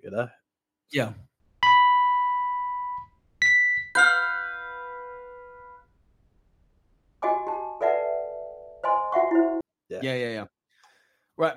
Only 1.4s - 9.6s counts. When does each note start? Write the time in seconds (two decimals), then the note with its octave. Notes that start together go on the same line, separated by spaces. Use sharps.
1.63 B5
3.42 B6
3.95 B4 F5 F6 G6
7.22 F#4 G4 D#5 G5 G#5 D6
7.47 G4 A5
7.81 A4 B4 D5 E5 F#5 A5
8.84 C5 D#5 G#5 C6
9.12 F#4 E5 F#5 C#6
9.31 E4 C5